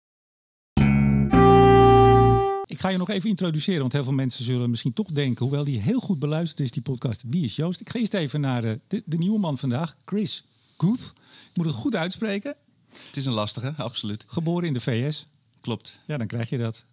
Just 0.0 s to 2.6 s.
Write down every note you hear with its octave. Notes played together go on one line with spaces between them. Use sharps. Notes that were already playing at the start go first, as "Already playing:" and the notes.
C#2 B2
A#1 F3 C4 G4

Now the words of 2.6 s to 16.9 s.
Ik ga je nog even introduceren, want heel veel mensen zullen misschien toch denken, hoewel die heel goed beluisterd is, die podcast, wie is Joost? Ik ga eerst even naar de, de nieuwe man vandaag, Chris Guth. Ik moet het goed uitspreken. Het is een lastige, absoluut. Geboren in de VS. Klopt. Ja, dan krijg je dat.